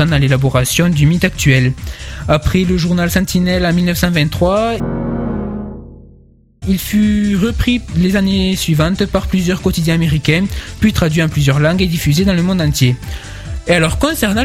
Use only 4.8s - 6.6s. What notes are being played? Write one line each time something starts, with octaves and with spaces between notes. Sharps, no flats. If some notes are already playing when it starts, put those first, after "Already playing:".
Already playing: F1 D#2
G#3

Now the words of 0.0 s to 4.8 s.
dans l'élaboration du mythe actuel. Après le journal Sentinel en 1923,